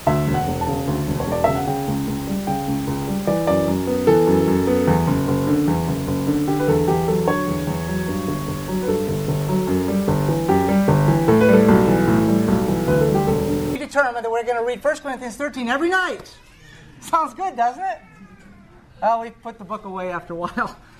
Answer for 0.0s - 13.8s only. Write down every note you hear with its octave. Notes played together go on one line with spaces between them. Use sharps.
D2 E5
E1
F#5
E1
A5
C#3
D2
E1
C#5
E1 D5
C#3 E5
F#5
C#3 G5
C#2
C#2
G3
C#3 G5
C#2
C#2
G3
E3 D5
F#2 D5
F#2
B3
E3 A4
F#2
F#2
B3
E2
F#1
F#1
D3
E2
F#1
F#1
D3
D3 G4
B4
E2 A4
E2 G4
F#3 A4
D3 C#5
E2
E2
F#3
G2
G1
G1
F#3
B4
G2 A4
G1
G1
F#3
F#2
G3
G1
E3
F#2 G4
G3
G1
E3
A2 A4
B4
G3 A4
B1
E3
A2
G3
B1
E3
D2 B4
A4
G3
G4
E1 A4
D3